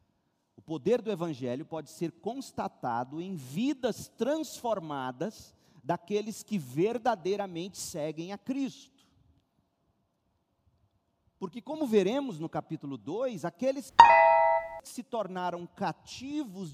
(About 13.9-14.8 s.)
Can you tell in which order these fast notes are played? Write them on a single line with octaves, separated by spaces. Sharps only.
A#5 G#5 E5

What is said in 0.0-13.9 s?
Poder do Evangelho pode ser constatado em vidas transformadas daqueles que verdadeiramente seguem a Cristo. Porque, como veremos no capítulo 2, aqueles